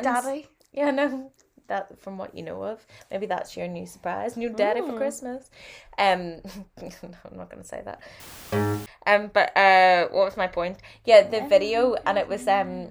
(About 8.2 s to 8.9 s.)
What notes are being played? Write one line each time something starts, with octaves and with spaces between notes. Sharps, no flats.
G#2